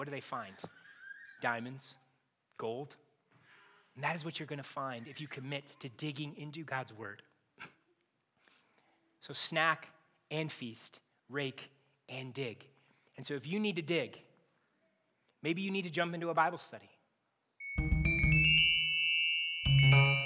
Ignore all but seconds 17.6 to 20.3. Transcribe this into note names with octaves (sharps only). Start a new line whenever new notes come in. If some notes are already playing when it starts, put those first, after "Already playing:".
Already playing: C#7
D#3
D#3
E3 D7
D#3 C#7
E7
F7
F#7
C#3 F#7
C3 C#7
C#3 D7
D7